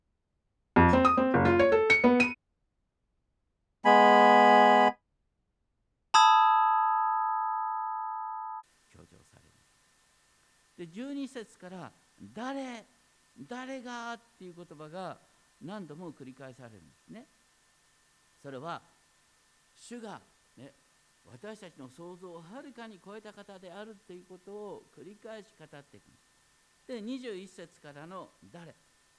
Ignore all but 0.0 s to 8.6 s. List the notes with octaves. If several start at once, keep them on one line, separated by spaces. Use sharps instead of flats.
F2
C4
D#6
C4
F#1
F4
C#5
A4
C#7
B3
D#7
G#3 B3 G#5 B5
A5 B5 D#6 E6 G#6